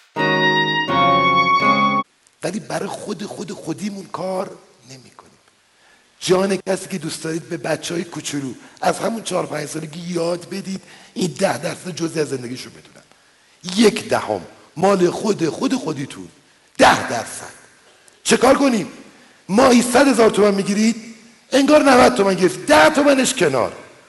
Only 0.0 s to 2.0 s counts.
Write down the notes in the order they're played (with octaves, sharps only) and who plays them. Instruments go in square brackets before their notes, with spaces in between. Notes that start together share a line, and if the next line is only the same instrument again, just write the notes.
[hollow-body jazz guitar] D#3 G#3 C#4 F#4 [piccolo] A#5
[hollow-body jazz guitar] F2 C#3 F#3 C4 F4 [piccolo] C#6
[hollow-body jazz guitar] C#3 G#3 C4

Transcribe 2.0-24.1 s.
ولی برای خود خود خودیمون کار نمی کنیم جان کسی که دوست دارید به بچه های کوچولو از همون چهار پنج سالگی یاد بدید این ده درصد جزی از زندگیشو بدونن. یک دهم مال خود خود خودیتون. ده درصد. چه کار کنیم؟ ماهی صد هزار تومن می‌گیرید انگار 90 تومن گرفت ده تومنش کنار.